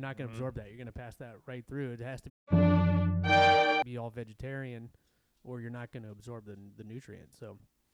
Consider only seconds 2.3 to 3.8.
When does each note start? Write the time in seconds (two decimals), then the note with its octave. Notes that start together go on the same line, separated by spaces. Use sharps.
2.52 F#2 E3 F3 D4
3.25 D#3 D5 G5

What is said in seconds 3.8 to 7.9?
be all vegetarian, or you're not going to absorb the the nutrients. So.